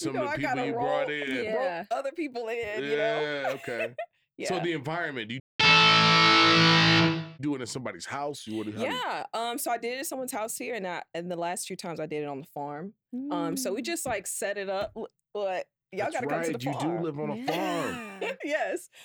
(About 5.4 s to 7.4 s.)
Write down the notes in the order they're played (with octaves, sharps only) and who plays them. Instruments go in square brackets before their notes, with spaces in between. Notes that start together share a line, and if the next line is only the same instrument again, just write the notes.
[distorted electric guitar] E3 A4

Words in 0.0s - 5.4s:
some know, of the people you roll- brought in. Yeah. Brought other people in, you know. Yeah, okay. Yeah. So the environment, do you